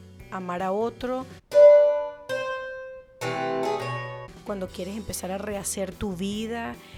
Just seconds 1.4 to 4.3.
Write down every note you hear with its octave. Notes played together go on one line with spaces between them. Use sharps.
D4 B4
C5
C3 E3 A3
A3 G#4
B2 C#5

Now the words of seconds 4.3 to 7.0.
cuando quieres empezar a rehacer tu vida,